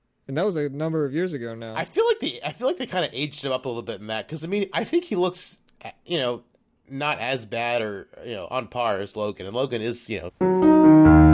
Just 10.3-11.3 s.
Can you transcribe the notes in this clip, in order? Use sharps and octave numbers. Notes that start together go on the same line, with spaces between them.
F#3
D#4
D#3
D#2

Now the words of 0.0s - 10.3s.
and that was a number of years ago now. I feel like they I feel like they kind of aged him up a little bit in that because I mean I think he looks you know not as bad or you know on par as Logan, and Logan is you know